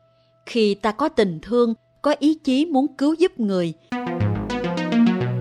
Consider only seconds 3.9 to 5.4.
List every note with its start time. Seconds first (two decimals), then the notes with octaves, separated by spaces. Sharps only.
3.92 B3
4.06 F3
4.20 G#2
4.35 G#1
4.50 B3
4.64 F3
4.77 D#4
4.92 A#3
5.06 F#3
5.21 B2